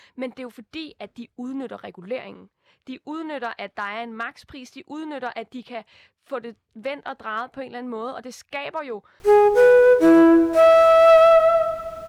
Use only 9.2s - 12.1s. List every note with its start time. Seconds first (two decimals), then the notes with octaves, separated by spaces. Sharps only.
9.26 G#4
9.55 B4
10.00 E4
10.55 E5